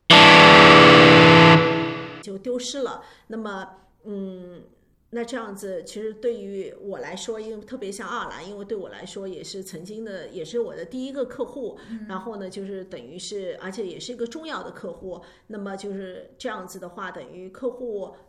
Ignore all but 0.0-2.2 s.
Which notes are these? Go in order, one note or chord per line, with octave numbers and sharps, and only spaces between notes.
E3 D4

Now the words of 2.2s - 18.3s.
就丢失了。那么，嗯，那这样子，其实对于我来说，因为特别像爱尔兰，因为对我来说也是曾经的，也是我的第一个客户。然后呢，就是等于是，而且也是一个重要的客户。那么就是这样子的话，等于客户